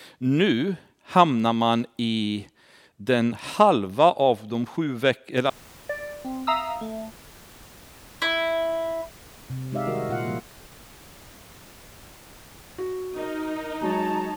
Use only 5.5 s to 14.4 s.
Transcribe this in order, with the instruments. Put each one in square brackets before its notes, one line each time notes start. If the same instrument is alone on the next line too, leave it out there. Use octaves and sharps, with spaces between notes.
[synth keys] D5
C4
E5 F5 A#5 D#6 E6
A3
[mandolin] E4
[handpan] C3
G#3 D#4 G4 D5 E5 F5
D#3 G3 F#4 A#4 D#5
A#2 F4 F5 F#5
F3 G3 A#3
[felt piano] F#4
[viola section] D#4 [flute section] A#4
[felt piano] F#3 G#3 [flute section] C#5 A5 A#5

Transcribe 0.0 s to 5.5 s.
nu hamnar man i den halva av, de sju veck eller